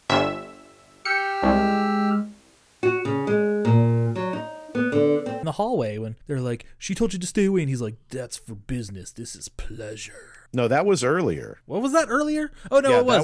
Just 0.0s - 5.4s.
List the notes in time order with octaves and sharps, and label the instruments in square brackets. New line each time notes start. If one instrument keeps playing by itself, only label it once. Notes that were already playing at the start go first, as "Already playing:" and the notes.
[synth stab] G1 E5
[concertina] G4 E6 F6 [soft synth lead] G6 [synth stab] C#7
[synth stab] C2 [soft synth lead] G#3
[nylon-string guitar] F#4
C#3
G#3
A#2
F#3
D#4
B3
D3
C4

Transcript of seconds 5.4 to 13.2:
the hallway when they're like, she told you to stay away, and he's like, that's for business. This is pleasure. No, that was earlier. What was that earlier? Oh no, yeah, it was.